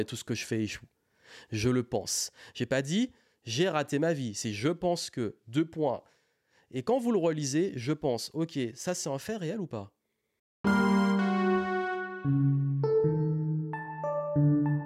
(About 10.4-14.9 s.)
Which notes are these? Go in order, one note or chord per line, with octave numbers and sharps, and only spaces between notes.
G3 A#3 C6 F6
F#4
C#3
A4
D#3
A5
D5
D3
A5